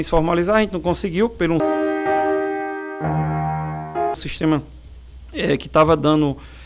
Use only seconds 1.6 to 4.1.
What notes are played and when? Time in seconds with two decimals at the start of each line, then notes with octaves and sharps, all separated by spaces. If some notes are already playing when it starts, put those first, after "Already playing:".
Already playing: D#4 G4
2.06 D#4 G4
3.00 D#2 D#3
3.95 F4 G#4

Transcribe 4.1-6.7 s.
sistema é, que estava dando